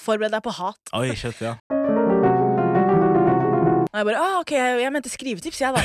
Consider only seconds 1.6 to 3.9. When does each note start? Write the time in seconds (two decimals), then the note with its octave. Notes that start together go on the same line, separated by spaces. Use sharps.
1.70 C#4 D#5
1.84 A3 D5
1.96 A#4
2.06 F#3 G4
2.22 C3 F#4
2.40 G#3
2.58 F3 F4
2.75 G3 F#4
2.89 E3 G4
3.01 F#4
3.10 C#3 F4
3.27 C3 F#4
3.40 G#3 F#4
3.53 F4
3.61 E3 F#4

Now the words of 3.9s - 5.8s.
Og jeg bare ah, ok, jeg mente skrivetips, jeg, da.